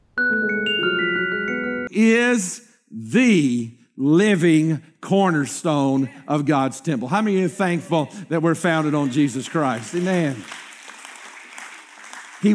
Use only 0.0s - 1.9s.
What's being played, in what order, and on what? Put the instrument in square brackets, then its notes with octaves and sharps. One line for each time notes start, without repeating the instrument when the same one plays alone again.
[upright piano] B3 [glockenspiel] F#6
[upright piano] A3 [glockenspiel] F#6
[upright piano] G#3
[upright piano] A3 [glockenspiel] C#7
[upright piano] G#3 [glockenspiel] F7
[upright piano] F3
[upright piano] F#3 [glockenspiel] F6
[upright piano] F3 [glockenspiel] B6
[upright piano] F#3 [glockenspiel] F#6
[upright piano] G#3 [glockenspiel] F#6
[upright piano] B3 [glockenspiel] C#7
[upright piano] B3 [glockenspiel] F6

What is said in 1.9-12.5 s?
is the living cornerstone of God's temple. How many are thankful that we're founded on Jesus Christ? Amen. He